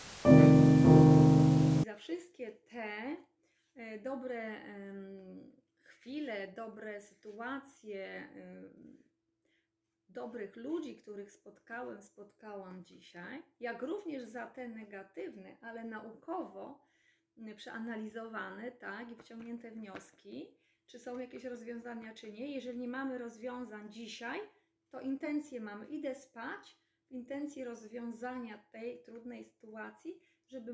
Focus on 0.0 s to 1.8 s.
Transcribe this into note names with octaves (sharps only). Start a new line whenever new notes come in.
F1 F2 D#3 D5
F1 F2 D#3